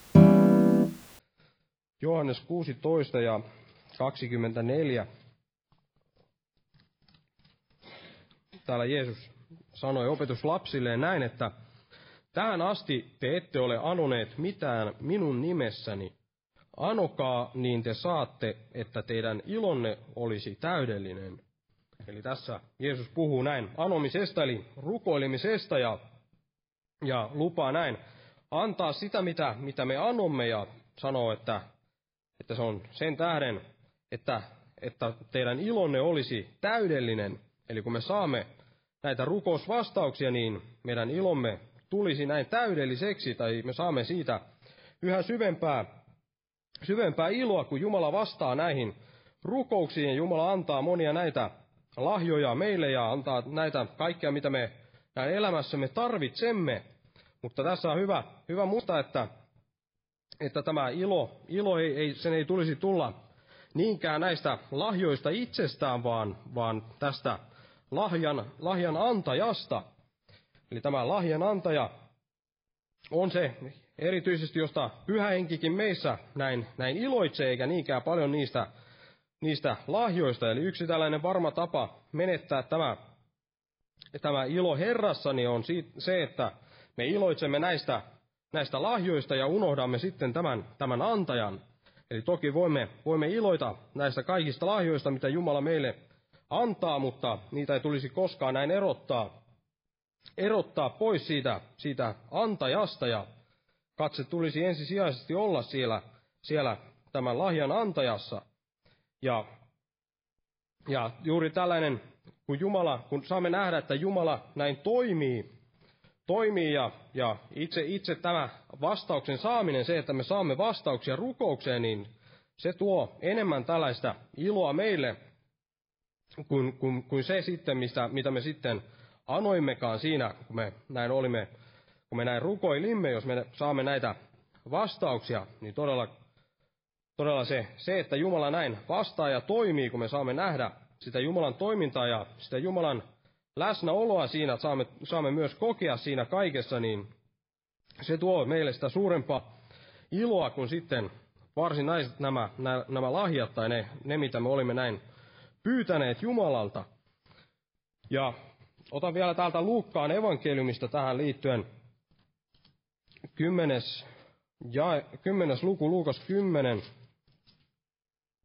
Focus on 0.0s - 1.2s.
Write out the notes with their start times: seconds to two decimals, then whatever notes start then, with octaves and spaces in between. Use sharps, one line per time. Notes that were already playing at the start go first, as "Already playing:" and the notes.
0.15 E3 G3 A#3 B3 C#4 E4